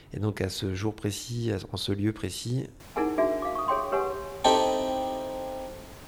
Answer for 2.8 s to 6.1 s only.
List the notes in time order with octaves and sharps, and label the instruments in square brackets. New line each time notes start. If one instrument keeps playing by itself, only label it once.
[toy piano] D#4 E4 G#4 A#4 F#5 G#5
D4 D#4 F#4 G#4 E5
F5 D6
C#6 D#6
G#4 C#5 G5 C6
G4 B4 C#5 F#5 G#5
[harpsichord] C4 D#4 E4 G4 A4